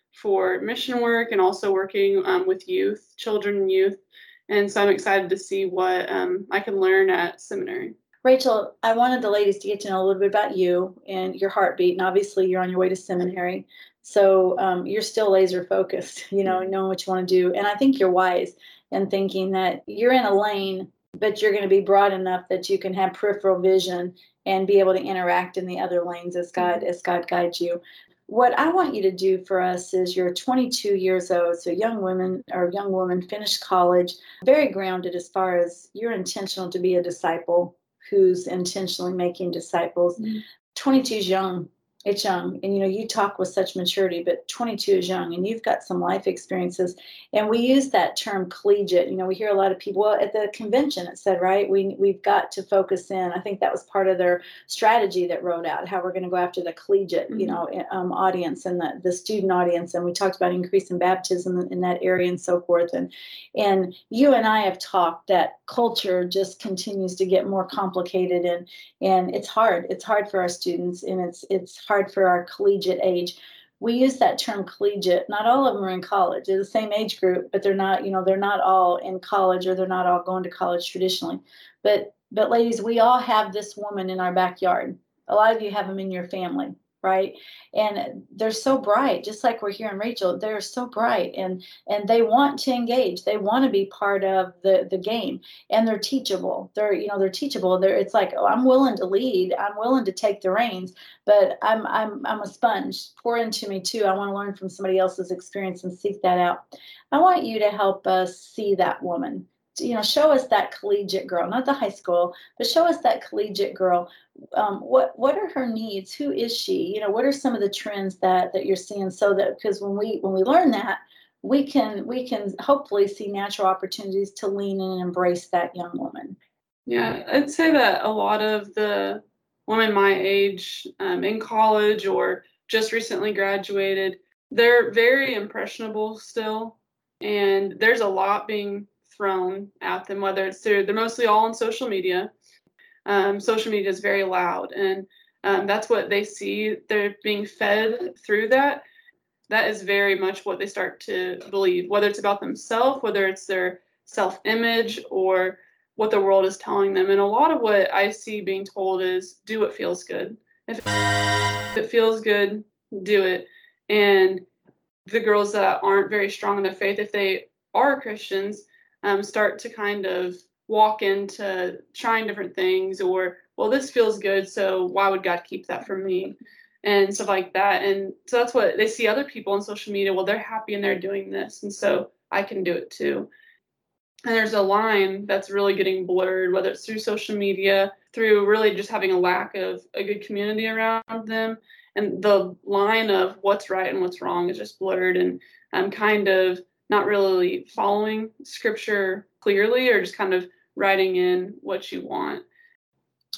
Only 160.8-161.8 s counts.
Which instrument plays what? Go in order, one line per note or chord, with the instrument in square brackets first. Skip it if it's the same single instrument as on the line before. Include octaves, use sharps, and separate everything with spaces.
[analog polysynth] G#2 F5 B5 G6 A#6